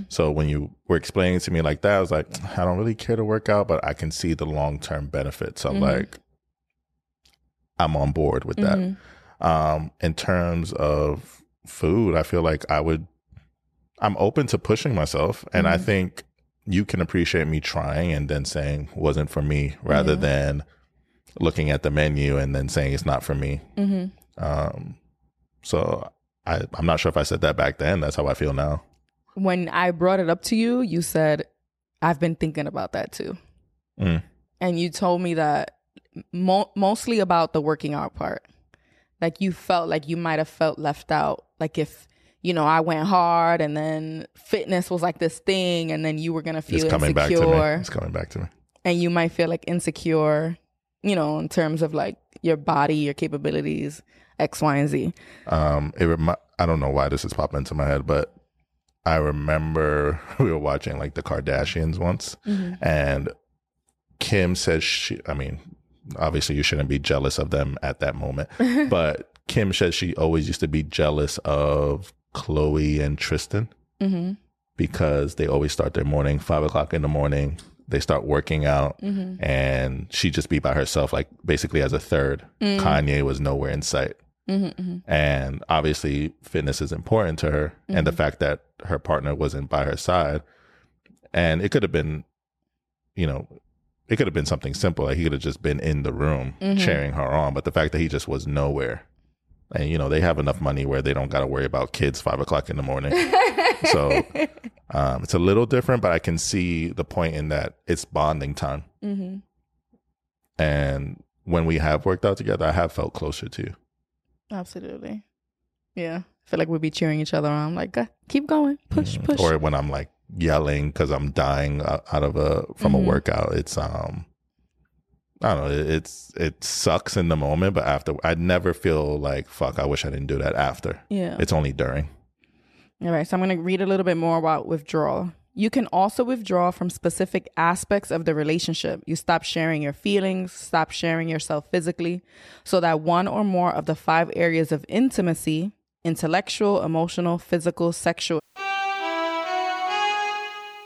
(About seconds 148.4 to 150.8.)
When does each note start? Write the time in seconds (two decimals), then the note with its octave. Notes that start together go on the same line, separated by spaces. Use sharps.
148.57 G4
149.01 E4
149.45 F#4
149.89 G#4